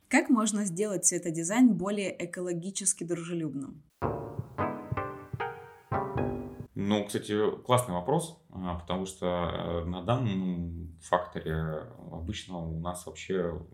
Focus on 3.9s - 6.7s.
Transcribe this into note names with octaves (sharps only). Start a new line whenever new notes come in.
A1 D2 A#2 C#3
D3 G#3 B3 D#4 E4
D4 G4 A4 C5
G#4 A#4 F#5 G5
C#3 G3 A3 C4
G1 C2 G#5